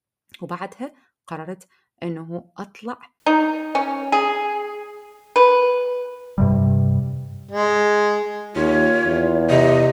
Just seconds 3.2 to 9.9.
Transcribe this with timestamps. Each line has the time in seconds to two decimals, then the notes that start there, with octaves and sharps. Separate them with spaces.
3.26 D#4
3.75 C#4
4.12 G#4
5.36 B4
6.38 G2 C3 G3
7.51 G#3
8.56 D#2 F4 C#5
9.06 E2
9.50 C3 D#5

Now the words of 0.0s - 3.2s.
وبعدها قررت إنه أطلع